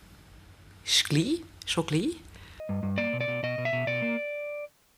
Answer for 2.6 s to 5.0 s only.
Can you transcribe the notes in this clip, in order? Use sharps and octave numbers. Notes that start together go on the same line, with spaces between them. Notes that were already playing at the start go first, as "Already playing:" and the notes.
Already playing: D#5
G2
G2
A#3 D5
B2
D5
B2
B2 D#5
B2
E5
B2
B2 D5
A#3